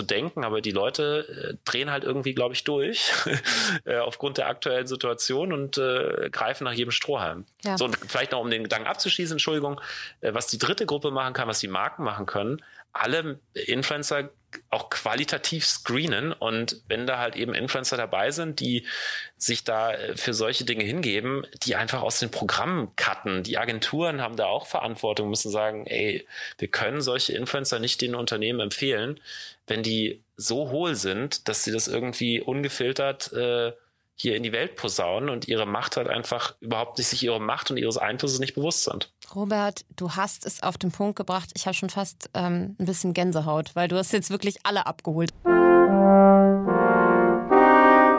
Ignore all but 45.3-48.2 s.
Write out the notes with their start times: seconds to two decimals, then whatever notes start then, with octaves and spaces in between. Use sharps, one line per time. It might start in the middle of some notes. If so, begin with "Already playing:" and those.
45.47 F3 A3 C4 F4
45.87 G3
46.67 F3 G3 A3 A#3 F4 F#4
47.49 C4 D4 D#4 F#4 G4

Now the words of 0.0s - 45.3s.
denken. Aber die Leute äh, drehen halt irgendwie, glaube ich, durch äh, aufgrund der aktuellen Situation und äh, greifen nach jedem Strohhalm. Ja. So, und vielleicht noch, um den Gedanken abzuschließen, Entschuldigung, äh, was die dritte Gruppe machen kann, was die Marken machen können. Alle Influencer auch qualitativ screenen und wenn da halt eben Influencer dabei sind, die sich da äh, für solche Dinge hingeben, die einfach aus den Programmen cutten. Die Agenturen haben da auch Verantwortung, müssen sagen, ey, wir können solche Influencer nicht den Unternehmen empfehlen, wenn die so hohl sind, dass sie das irgendwie ungefiltert äh, hier in die Welt posaunen und ihre Macht halt einfach überhaupt nicht sich ihre Macht und ihres Einflusses nicht bewusst sind. Robert, du hast es auf den Punkt gebracht. Ich habe schon fast ähm, ein bisschen Gänsehaut, weil du hast jetzt wirklich alle abgeholt